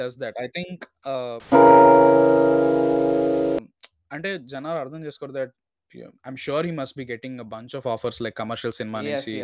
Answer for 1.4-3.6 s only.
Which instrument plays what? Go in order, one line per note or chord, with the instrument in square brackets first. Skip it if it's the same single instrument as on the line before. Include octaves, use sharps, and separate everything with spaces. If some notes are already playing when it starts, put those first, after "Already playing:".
[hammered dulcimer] C#3 E3 A#4